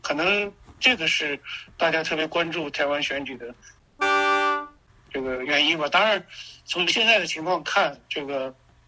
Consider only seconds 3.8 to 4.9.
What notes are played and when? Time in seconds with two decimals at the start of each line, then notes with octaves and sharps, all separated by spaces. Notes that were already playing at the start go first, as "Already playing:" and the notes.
4.02 D4 G4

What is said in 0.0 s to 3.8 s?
可能。这个是大家特别关注台湾选举的